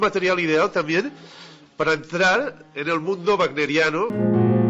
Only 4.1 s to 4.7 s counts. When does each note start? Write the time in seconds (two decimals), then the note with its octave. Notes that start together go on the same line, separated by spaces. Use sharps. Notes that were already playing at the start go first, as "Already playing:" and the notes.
Already playing: A#2 G#3
4.19 F3
4.33 A#2 F#4
4.49 F3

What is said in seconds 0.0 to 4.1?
material ideal también para entrar en el mundo wagneriano